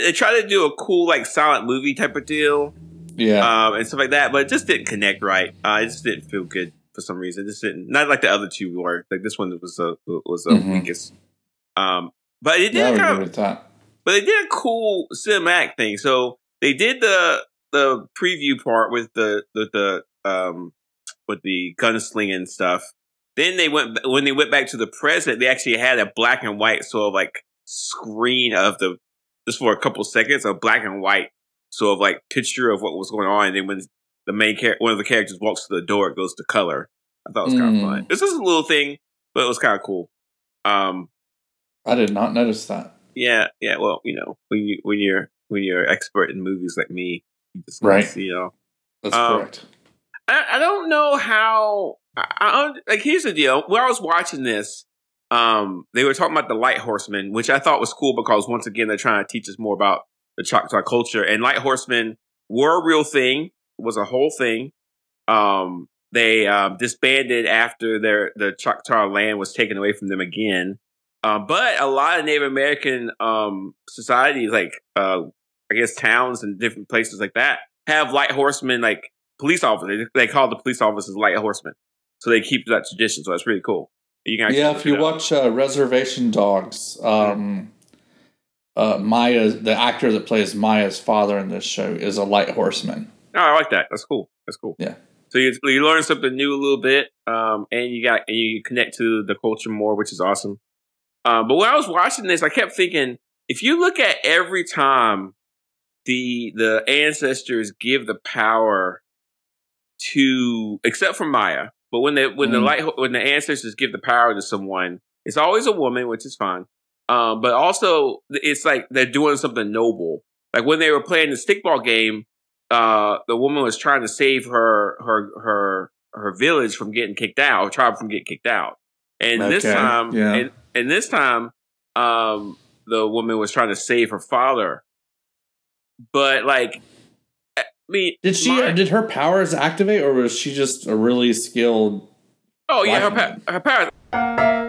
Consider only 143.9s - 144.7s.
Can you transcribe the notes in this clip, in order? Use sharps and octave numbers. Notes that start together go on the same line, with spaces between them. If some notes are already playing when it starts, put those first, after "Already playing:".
A#3 F#5
A#3 E5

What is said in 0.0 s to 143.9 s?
They tried to do a cool like silent movie type of deal. Yeah, um, and stuff like that. But it just didn't connect right. Uh, it just didn't feel good for some reason. It just didn't. Not like the other two were. Like this one was a was the Mhm. weakest. Um, but it did kind of. But they did a cool cinematic thing. So they did the the preview part with the the, the um with the gunslinging stuff. Then they went when they went back to the present. They actually had a black and white sort of like screen of the just for a couple seconds, a black and white sort of like picture of what was going on. And then when the main character, one of the characters walks to the door, it goes to color. I thought it was kind Mm. of fun. This is a little thing, but it was kind of cool. Um, I did not notice that. yeah, yeah. Well, you know, when you when you're when you're expert in movies like me, you just Right. you know. That's Um, correct. I, I don't know how. I, I like. Here's the deal. When I was watching this, um, they were talking about the light horsemen, which I thought was cool because once again they're trying to teach us more about the Choctaw culture. And light horsemen were a real thing. Was a whole thing. Um, they um, disbanded after their the Choctaw land was taken away from them again. Um, but a lot of Native American um, societies, like uh, I guess towns and different places like that, have light horsemen like police officers. They call the police officers light horsemen, so they keep that tradition. So that's really cool. You can Yeah, if you watch uh, Reservation Dogs, um, uh, Maya, the actor that plays Maya's father in this show, is a light horseman. Oh, I like that. That's cool. That's cool. Yeah. So you you learn something new a little bit, um, and you got and you connect to the culture more, which is awesome. Um, but when I was watching this, I kept thinking, if you look at every time the the ancestors give the power to, except for Maya, but when the when the Mhm. light when the ancestors give the power to someone, it's always a woman, which is fine. Um, but also it's like they're doing something noble. like when they were playing the stickball game, uh, the woman was trying to save her her her her village from getting kicked out, or tribe from getting kicked out. And this time, yeah. and, and this time, um, the woman was trying to save her father. But like, mean, Did she? my- did her powers activate, or was she just a really skilled? Oh yeah, her, pa- her powers.